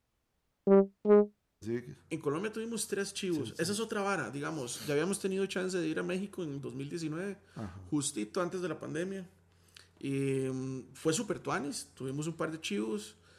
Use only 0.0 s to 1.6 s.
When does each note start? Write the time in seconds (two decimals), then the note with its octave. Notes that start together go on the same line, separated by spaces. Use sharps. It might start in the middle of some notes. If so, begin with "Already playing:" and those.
0.67 G3
1.07 G#3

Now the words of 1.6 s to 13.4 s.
Sí, En Colombia tuvimos tres chivos. Esa es otra vara, digamos. Ya habíamos tenido chance de ir a México en 2019, justito antes de la pandemia. Y mm, fue super tuanis. Tuvimos un par de chivos.